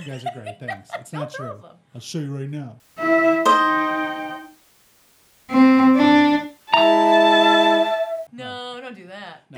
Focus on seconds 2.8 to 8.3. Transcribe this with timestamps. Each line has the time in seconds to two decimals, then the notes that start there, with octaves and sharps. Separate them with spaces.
2.99 E4 E5
3.45 D#4 C5 D#5 G5
5.51 C4
5.96 D4
6.74 G#3 E4 E5 A5 A#5